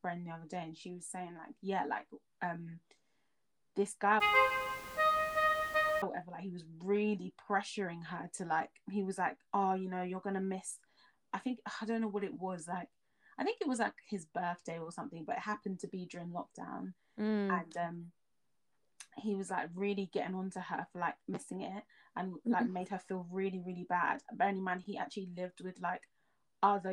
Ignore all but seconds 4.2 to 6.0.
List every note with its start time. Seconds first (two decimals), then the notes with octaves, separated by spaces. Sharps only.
4.21 G#4
4.34 C5
4.98 D#5
5.36 D#5
5.75 D#5